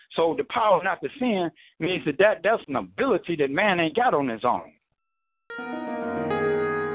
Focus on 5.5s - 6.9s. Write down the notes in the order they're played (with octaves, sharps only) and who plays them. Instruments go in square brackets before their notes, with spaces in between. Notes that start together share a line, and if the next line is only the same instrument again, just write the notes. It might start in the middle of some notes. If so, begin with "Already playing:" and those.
Already playing: [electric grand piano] A#4
[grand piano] B3
D#4
A#3
F#2
D#3
[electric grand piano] G#4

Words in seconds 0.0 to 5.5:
So the power not to sin means that, that that's an ability that man ain't got on his own.